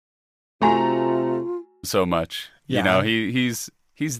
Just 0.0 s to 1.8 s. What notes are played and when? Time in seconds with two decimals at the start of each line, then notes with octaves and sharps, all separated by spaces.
0.62 C3 A3 F4 F#4 G#5 A#5 C#6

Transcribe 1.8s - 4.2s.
so much. Yeah. You know, he he's he's